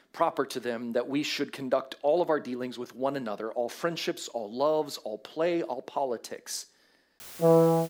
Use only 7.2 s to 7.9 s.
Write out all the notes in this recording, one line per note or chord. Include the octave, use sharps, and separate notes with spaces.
E3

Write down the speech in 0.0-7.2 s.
proper to them that we should conduct all of our dealings with one another, all friendships, all loves, all play, all politics